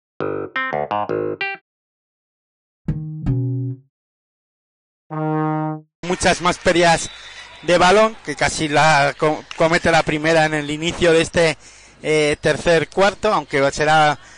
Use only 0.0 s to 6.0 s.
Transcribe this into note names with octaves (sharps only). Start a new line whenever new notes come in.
G1
C4
D2
G#2
G#1
G4
D#3
B2 C#4
D#3